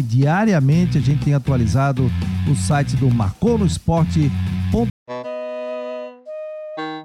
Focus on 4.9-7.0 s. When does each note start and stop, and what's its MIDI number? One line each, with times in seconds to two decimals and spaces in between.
5.08 5.22 47
5.24 6.27 59
5.24 6.06 75
6.26 6.76 75
6.77 6.98 51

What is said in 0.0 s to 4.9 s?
Diariamente a gente tem atualizado o site do marconosport.com